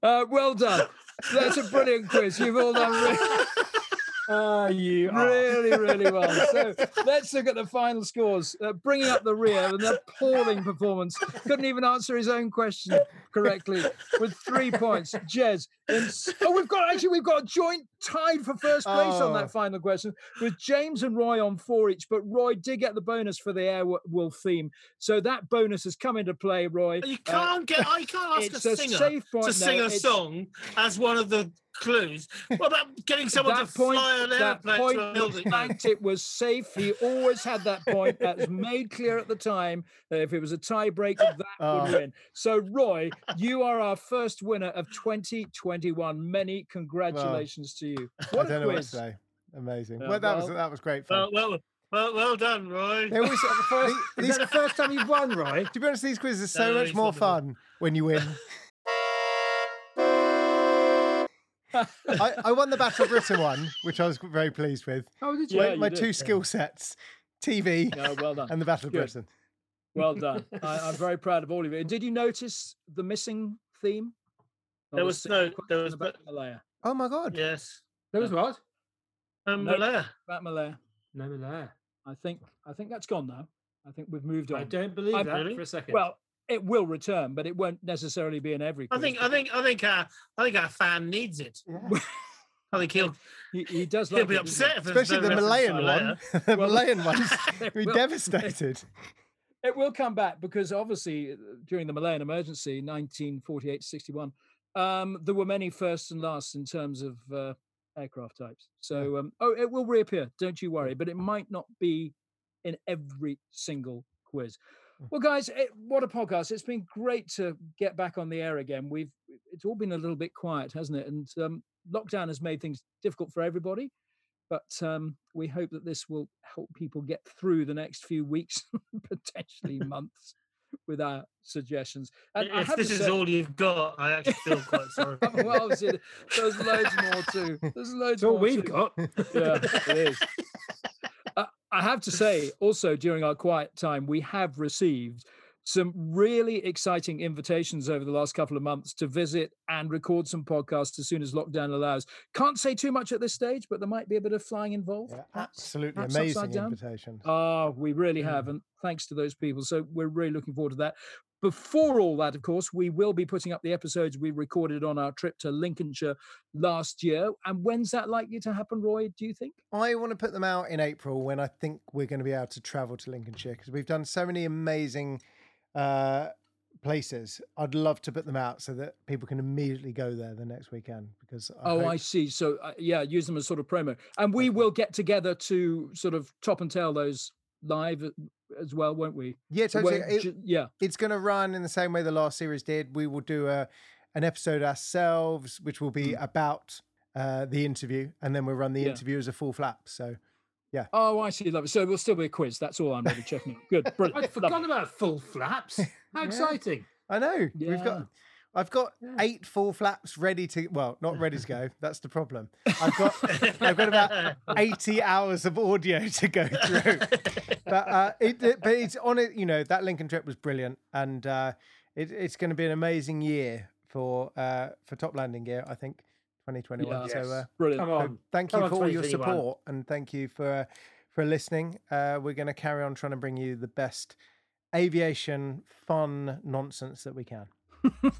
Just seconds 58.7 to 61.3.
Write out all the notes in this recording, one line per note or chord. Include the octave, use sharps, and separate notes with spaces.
A#4 C#5 E5 F5 A#5 B5
C4 E4 F#4 C5 D5